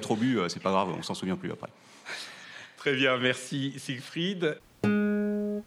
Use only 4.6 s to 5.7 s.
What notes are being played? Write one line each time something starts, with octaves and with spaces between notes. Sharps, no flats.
G#3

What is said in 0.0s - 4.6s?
a trop bu, euh, c'est pas grave, on s'en souvient plus après. Très bien, merci Siegfried.